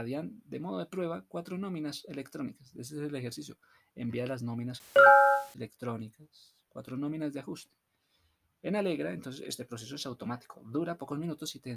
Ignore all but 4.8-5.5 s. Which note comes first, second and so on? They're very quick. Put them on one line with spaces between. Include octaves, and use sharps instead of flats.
C#5 F6 E6 G6 G#5